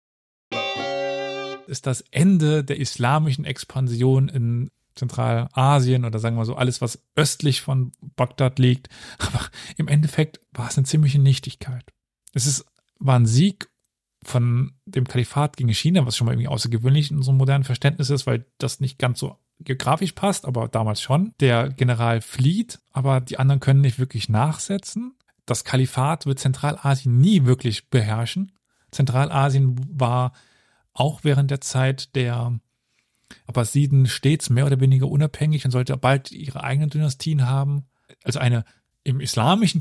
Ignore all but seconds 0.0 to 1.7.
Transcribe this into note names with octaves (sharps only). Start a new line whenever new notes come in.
G4 C5 C#5 D#5
C#3 C#5 F5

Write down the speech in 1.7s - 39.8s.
ist das Ende der islamischen Expansion in Zentralasien oder sagen wir so alles, was östlich von Bagdad liegt. Aber im Endeffekt war es eine ziemliche Nichtigkeit. Es ist, war ein Sieg von dem Kalifat gegen China, was schon mal irgendwie außergewöhnlich in unserem modernen Verständnis ist, weil das nicht ganz so geografisch passt, aber damals schon. Der General flieht, aber die anderen können nicht wirklich nachsetzen. Das Kalifat wird Zentralasien nie wirklich beherrschen. Zentralasien war auch während der Zeit der Abbasiden stets mehr oder weniger unabhängig und sollte bald ihre eigenen Dynastien haben. Also eine im islamischen